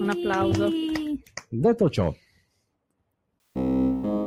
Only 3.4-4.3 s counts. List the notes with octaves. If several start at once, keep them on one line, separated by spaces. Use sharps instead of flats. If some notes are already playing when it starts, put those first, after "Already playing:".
C2
G#2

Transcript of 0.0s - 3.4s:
Un applauso. Detto ciò,